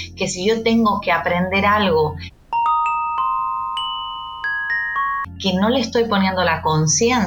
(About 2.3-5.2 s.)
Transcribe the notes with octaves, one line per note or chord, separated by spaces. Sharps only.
A#5
D#6
E7
C6
F#7
G#6
A#6
C#6